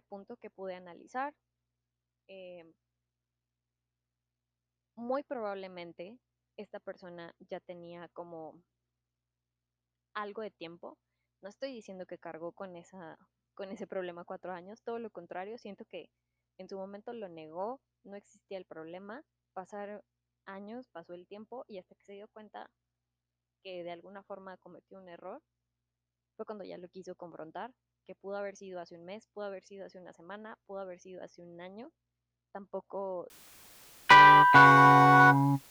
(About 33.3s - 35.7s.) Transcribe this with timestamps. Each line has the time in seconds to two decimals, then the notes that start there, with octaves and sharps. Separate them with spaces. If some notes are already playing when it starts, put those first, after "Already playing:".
34.10 D3 G4 B4 B5 G6
34.54 C#3 F#4 B4 F#5